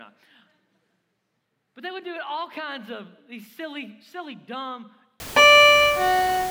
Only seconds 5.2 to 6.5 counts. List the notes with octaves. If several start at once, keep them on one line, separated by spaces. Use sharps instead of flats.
D5
F#4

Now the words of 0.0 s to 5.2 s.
not. But they would do it all kinds of these silly, silly, dumb,